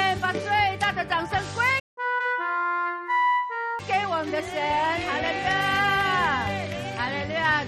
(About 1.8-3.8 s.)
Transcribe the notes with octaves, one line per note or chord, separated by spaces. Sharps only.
B4
B4
F4
B5
A#4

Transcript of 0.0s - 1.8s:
把最大的掌声